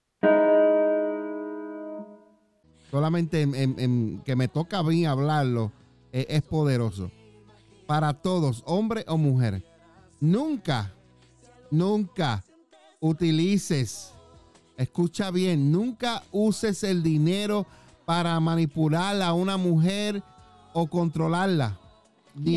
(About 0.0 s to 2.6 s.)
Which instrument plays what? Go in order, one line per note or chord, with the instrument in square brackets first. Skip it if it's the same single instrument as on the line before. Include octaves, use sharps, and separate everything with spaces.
[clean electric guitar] G#3 D#4 E4